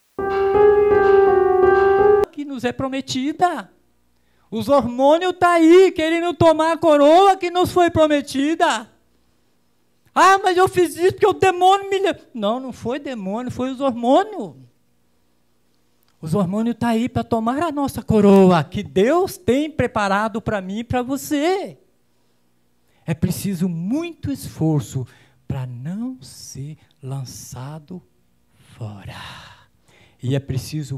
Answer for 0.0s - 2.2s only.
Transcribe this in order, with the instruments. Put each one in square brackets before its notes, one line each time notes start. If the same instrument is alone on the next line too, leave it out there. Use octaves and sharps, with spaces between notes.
[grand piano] G4
G#4
G4
F#4
G4
G#4